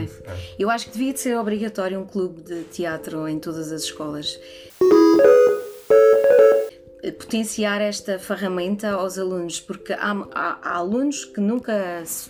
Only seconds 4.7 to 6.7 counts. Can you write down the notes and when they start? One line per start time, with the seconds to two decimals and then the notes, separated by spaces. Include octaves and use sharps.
4.81 F#4
4.91 E4 G#4
5.19 C#5
5.24 G#4 B4
5.90 A4 C#5
6.24 C#5
6.30 B4
6.39 A4 C#5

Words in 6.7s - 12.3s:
Eh, potenciar esta ferramenta aos alunos, porque há, há, há alunos que nunca